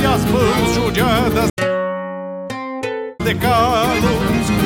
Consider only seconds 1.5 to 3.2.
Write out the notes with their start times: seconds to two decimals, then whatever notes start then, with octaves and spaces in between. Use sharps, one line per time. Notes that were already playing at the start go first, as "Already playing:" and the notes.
1.58 F#3 C#4
2.50 C4
2.83 A4 B4